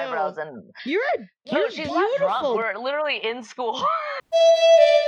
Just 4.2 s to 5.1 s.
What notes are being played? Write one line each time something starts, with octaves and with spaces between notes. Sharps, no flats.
E5
E5
D5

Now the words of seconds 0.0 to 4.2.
eyebrows, and You're a. no, You're she's not drunk. We're literally in school.